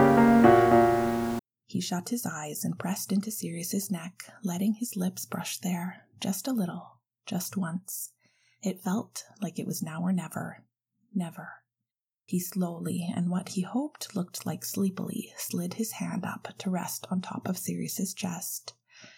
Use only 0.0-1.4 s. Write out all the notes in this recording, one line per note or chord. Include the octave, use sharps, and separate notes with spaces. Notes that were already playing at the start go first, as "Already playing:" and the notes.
Already playing: C#3 A#3 G4
A#3
A#2 F#4
A#2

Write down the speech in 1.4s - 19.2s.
He shut his eyes and pressed into Sirius's neck, letting his lips brush there, just a little, just once. It felt like it was now or never. Never. He slowly, and what he hoped looked like sleepily, slid his hand up to rest on top of Sirius's chest.